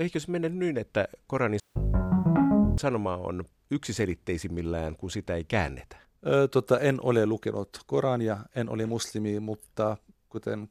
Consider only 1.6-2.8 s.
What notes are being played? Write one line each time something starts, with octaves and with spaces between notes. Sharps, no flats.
G#1
F#2
F#3
E3
C#4
G#3
E1